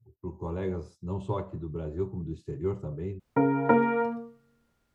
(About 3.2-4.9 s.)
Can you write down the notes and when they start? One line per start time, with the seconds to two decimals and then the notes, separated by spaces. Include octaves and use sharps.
3.36 C#3 A#4
3.69 A#3 A#4